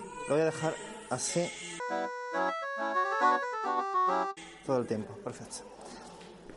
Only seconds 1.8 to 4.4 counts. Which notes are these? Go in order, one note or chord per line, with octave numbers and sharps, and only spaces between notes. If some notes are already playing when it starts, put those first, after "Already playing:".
Already playing: B4
G3 B3 E4
F#3 C#4 E4 C#5
E5
C#5
A3 C#4 E4
F#4
G4
A4
B3 D4 F#4 B4
C#5
B4
A4
B3 D4 F#4 G4
G4
F#4
F#3 C#4 E4 G4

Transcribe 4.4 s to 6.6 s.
todo el tiempo, perfecto.